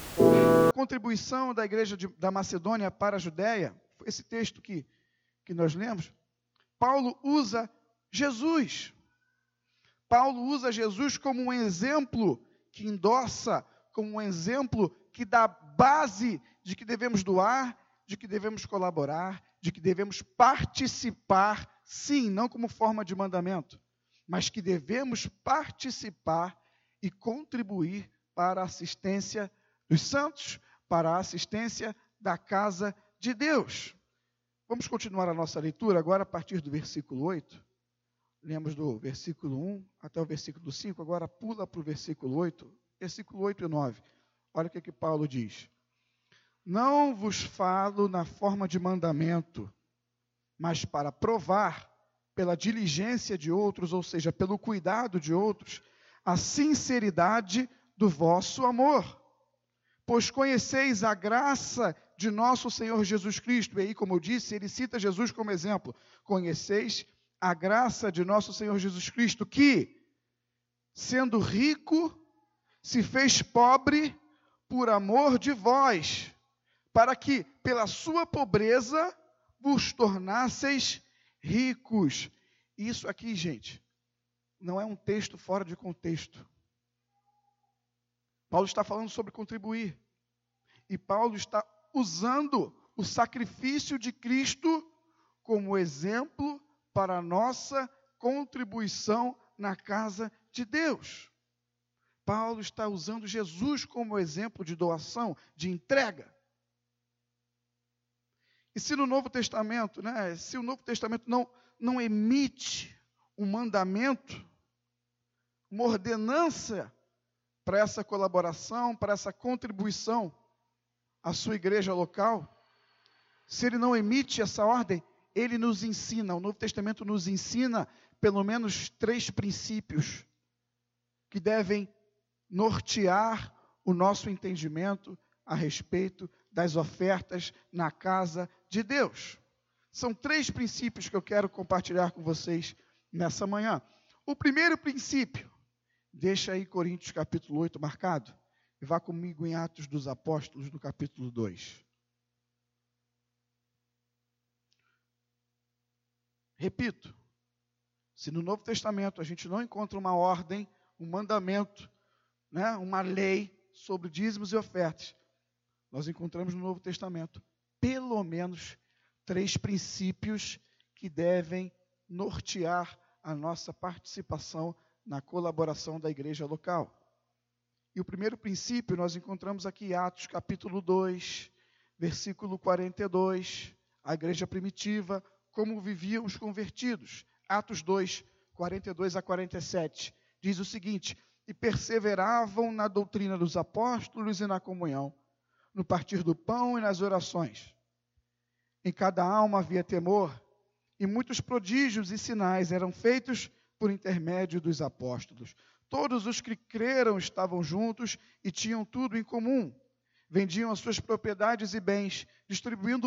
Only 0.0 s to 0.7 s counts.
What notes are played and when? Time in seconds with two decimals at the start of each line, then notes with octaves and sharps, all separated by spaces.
0.19 B2 E3 A3 D4 G4